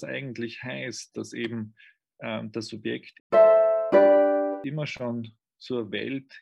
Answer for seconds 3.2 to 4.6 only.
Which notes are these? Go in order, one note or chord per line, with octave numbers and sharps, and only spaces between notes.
A4 C5 E5
D4 G4 B4 D5